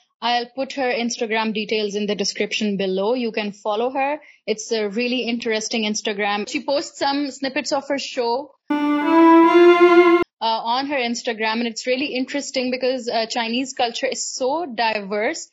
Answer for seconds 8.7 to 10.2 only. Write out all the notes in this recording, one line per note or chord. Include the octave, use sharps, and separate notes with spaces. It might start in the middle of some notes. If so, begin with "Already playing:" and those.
Already playing: D4
E4
F4